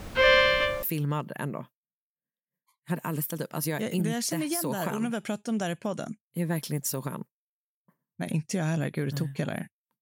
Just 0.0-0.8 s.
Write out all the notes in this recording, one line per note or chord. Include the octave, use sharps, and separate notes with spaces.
C5 D5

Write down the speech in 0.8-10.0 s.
filmad ändå. Jag hade aldrig ställt upp. Alltså jag är Jag, inte jag känner igen så det här. Hon har skön. väl pratat om det här i podden. Jag är verkligen inte så skön. Nej, inte jag heller. Gud, det tog heller.